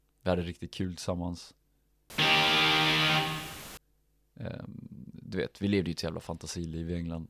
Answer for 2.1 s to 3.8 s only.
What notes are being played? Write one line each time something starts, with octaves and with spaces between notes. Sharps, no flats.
D#3 G4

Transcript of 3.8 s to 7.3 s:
Um, du vet, vi levde ju ett jävla fantasiliv i England.